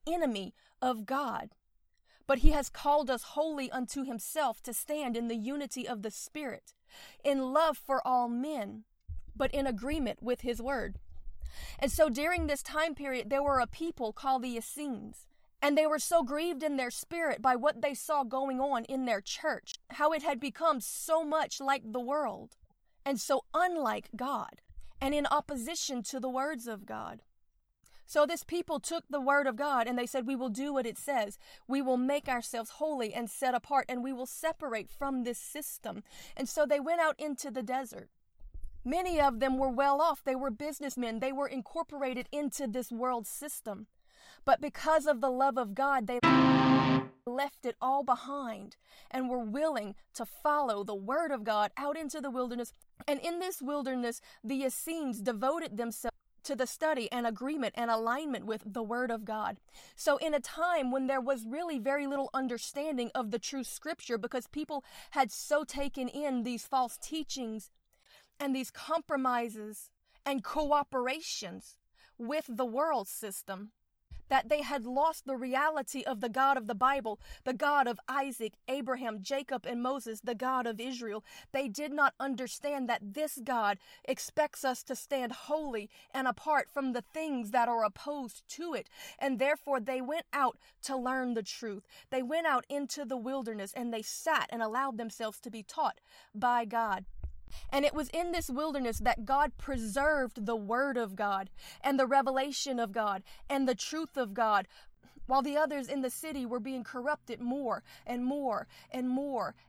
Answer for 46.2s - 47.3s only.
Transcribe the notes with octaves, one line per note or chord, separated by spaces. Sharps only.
D#2 C3 C4 D#4 E4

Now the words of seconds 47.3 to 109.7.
left it all behind and were willing to follow the word of God out into the wilderness. And in this wilderness, the Essenes devoted themselves to the study and agreement and alignment with the Word of God. So, in a time when there was really very little understanding of the true Scripture because people had so taken in these false teachings and these compromises and cooperations with the world system, that they had lost the reality of the God of the Bible, the God of Isaac, Abraham, Jacob, and Moses, the God of Israel. They did not understand that this God expects us to stand holy and apart from the things that are opposed to it. And therefore, they went out to learn the truth. They went out into the wilderness and they sat and allowed themselves to be taught by God. And it was in this wilderness that God preserved the Word of God and the revelation of God and the truth of God, while the others in the city were being corrupted more and more and more